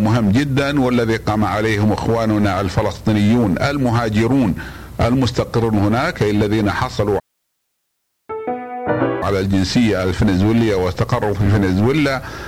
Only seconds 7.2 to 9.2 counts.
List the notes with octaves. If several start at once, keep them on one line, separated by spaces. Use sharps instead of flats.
A4
B3
B1 G#2 D#3 A#4 B4 D5
C#4 E4 G4 B4